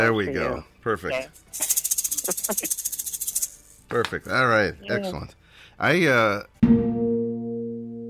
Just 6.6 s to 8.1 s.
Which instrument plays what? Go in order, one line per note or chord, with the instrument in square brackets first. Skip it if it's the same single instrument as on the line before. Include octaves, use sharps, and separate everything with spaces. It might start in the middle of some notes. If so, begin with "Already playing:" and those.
[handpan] A#3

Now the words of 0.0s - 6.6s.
There we go. you. Perfect. Okay. Perfect. All right. Yeah. Excellent. I uh